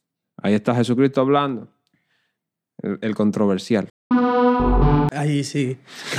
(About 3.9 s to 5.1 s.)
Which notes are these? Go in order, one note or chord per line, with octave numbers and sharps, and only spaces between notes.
B3
F#1
D3